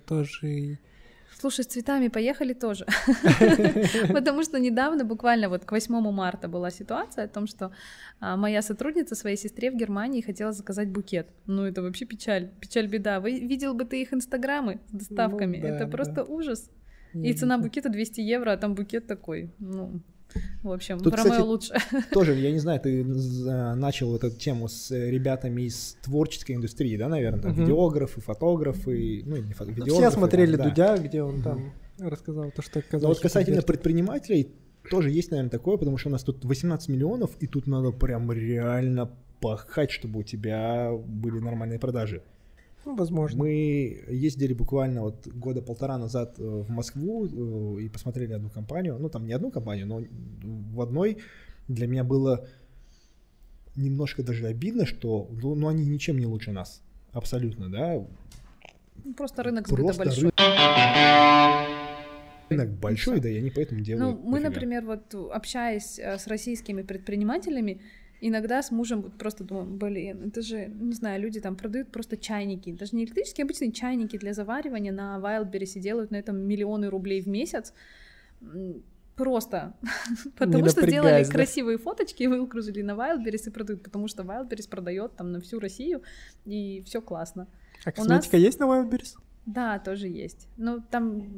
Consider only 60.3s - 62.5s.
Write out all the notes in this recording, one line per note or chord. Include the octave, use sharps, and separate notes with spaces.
G3
D3
B2
D3